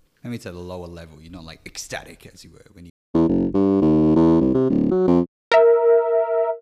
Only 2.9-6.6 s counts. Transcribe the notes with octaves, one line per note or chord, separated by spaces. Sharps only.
E2
F#1
G2
D#2
E2
C2
C3
D1
F#3
F2
A#4 E5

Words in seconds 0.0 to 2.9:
I mean, it's at a lower level. You're not like ecstatic as you were when you.